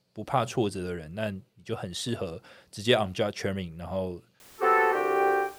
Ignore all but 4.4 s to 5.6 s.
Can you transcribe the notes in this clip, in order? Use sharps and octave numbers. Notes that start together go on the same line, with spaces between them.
B3 C4 F#4 G4 A4
C2 D3 F#4 G4 G5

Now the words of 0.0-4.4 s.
不怕挫折的人，那你就很适合直接 on job training，然后